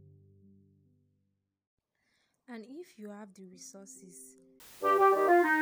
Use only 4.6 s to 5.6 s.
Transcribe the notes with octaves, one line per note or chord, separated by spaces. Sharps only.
G2 G4
G4
D#3 G3 G4
F4
D#4